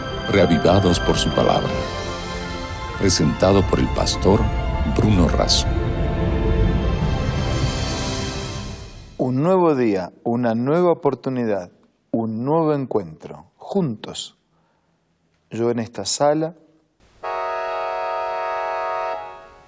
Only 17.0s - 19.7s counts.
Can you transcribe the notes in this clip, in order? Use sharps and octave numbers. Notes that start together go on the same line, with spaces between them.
F#4 G#4 A#4 C#5 D#5 E5